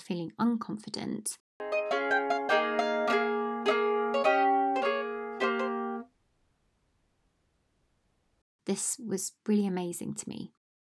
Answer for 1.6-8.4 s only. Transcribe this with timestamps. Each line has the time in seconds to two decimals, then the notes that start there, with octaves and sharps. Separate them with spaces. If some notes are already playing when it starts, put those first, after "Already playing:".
Already playing: C4 D#4 G#4
1.72 D#5
1.91 C#4 F4 G#4 F5
2.11 G5
2.30 F5
2.49 A#3 D#4 G#4 G5
2.79 F5
3.07 A#3 D#4
3.12 G#4
3.66 A#3 D#4 G#4
4.14 C#5
4.24 C#4 G4 D#5
4.76 C5
4.82 A#3 D#4 G#4 C#5
5.40 A#3 D#4 G4 C5
5.59 C5